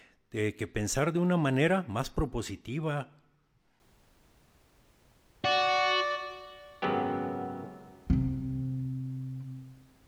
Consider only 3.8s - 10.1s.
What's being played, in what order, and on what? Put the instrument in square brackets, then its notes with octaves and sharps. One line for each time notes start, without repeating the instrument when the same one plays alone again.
[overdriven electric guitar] F#4 [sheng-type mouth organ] D5
[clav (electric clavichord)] G#1 F#2 C#3 F#3 B3 G4
[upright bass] C3 C4